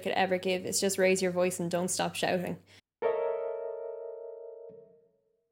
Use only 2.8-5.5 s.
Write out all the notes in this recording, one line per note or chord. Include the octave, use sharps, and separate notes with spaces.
A4 A#4 C#5 D#5 E5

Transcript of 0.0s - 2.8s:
could ever give is just raise your voice and don't stop shouting.